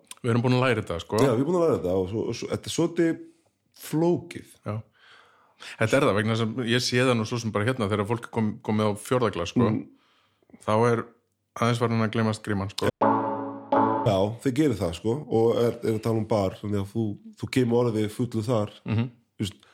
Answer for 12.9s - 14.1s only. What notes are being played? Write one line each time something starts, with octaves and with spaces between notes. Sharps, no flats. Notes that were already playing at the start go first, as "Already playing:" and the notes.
A2 G#3 C#4
A2 G#3 C#4